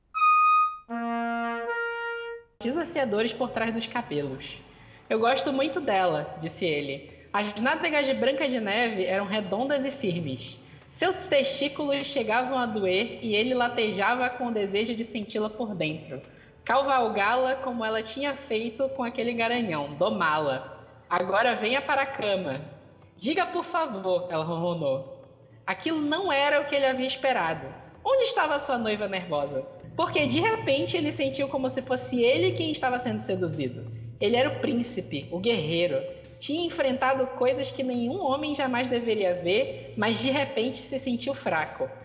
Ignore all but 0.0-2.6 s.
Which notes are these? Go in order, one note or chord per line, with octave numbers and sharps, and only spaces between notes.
D#6
A#3
A#4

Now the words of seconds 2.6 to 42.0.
desafiadores por trás dos cabelos. Eu gosto muito dela, disse ele. As nádegas de Branca de Neve eram redondas e firmes. Seus testículos chegavam a doer e ele latejava com o desejo de senti-la por dentro. Cavalgá-la como ela tinha feito com aquele garanhão, domá-la. Agora venha para a cama. Diga por favor, ela ronronou. Aquilo não era o que ele havia esperado. Onde estava sua noiva nervosa? Porque de repente ele sentiu como se fosse ele quem estava sendo seduzido. Ele era o príncipe, o guerreiro. Tinha enfrentado coisas que nenhum homem jamais deveria ver, mas de repente se sentiu fraco.